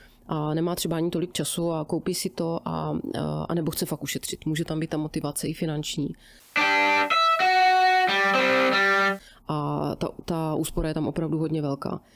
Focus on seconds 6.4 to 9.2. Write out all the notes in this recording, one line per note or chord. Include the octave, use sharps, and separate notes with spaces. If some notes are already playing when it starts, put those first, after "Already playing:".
D4 G4
E5
F#4
G3
G3 C4
G3